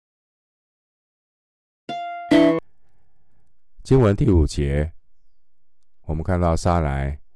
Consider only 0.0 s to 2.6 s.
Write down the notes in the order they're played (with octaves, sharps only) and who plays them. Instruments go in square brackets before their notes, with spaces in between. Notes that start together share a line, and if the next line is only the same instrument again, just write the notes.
[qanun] F5
[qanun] E3 C6 C#6 [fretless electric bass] D4 [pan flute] E5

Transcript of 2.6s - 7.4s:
经文第五节。我们看到撒来